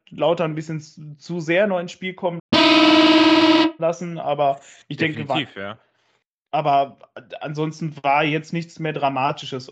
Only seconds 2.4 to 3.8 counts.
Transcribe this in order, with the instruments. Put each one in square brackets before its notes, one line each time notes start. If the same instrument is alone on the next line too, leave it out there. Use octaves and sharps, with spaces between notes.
[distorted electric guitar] D#4 E4